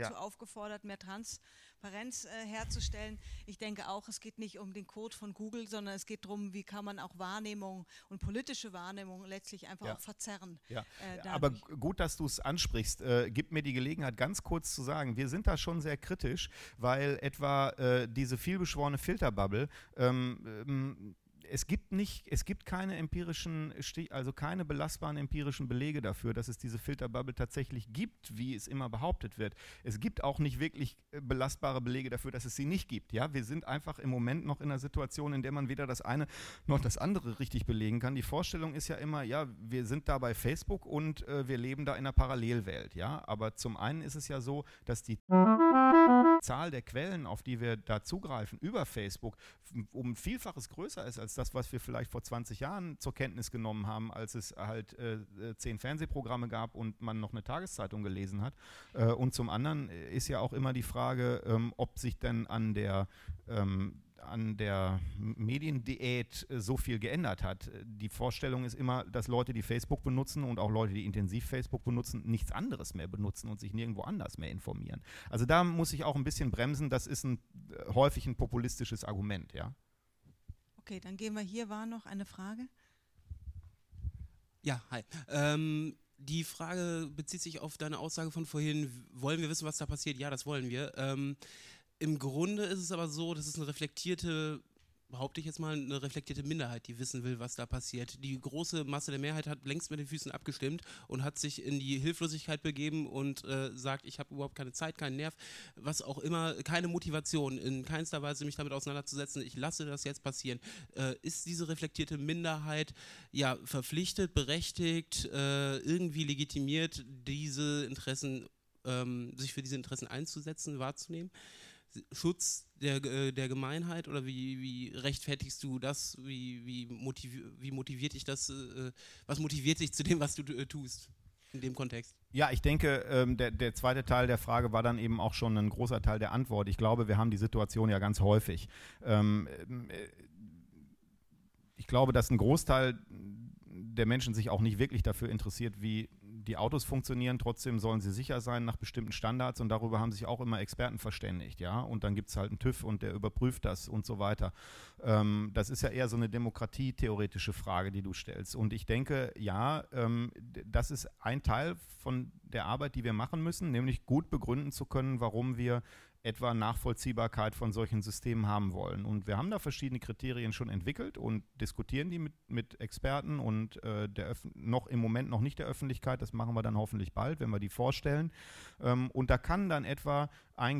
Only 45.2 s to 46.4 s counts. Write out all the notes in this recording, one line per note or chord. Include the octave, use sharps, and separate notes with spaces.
F#3
A3
E4
C4
E4
B3
E4